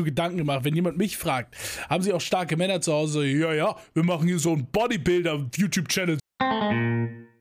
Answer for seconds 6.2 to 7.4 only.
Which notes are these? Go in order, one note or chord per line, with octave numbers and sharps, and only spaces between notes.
C4
A3
G#3
A#2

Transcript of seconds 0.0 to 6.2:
Gedanken gemacht, wenn jemand mich fragt, haben Sie auch starke Männer zu Hause? Ja, ja, wir machen hier so ein Bodybuilder-YouTube-Channel,